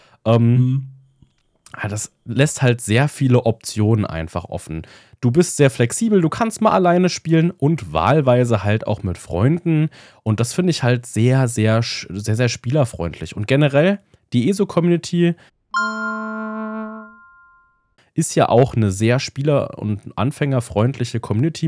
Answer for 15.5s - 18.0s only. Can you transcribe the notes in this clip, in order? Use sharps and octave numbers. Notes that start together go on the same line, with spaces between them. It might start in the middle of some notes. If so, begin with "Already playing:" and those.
A3 C6 F6